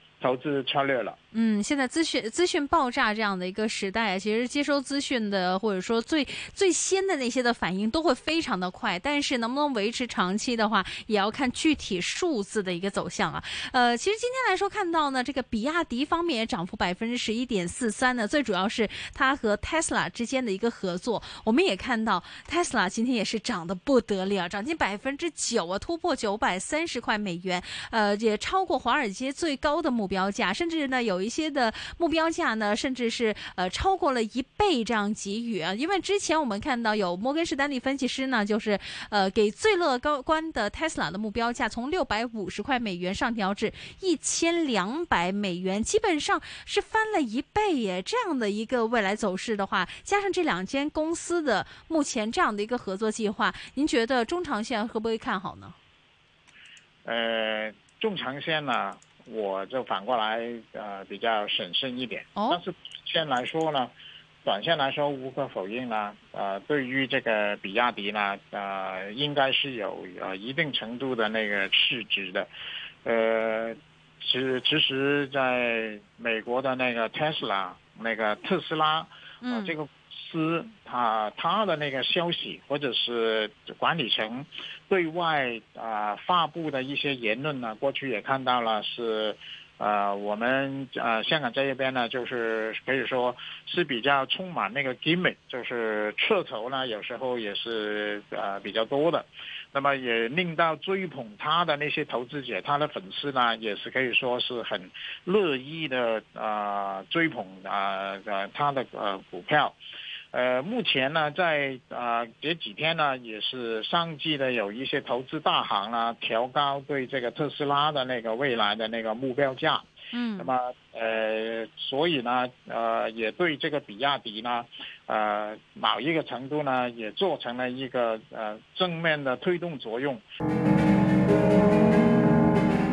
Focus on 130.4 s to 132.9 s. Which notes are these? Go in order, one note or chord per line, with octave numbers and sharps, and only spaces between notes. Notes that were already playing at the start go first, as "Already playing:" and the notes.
Already playing: F1 D#3
G#3
D#2 G3
G#3
G3
F1
G3
F#3 G#3
G3
F1
A3
F1 A#3
D#2
G3 A#3
B3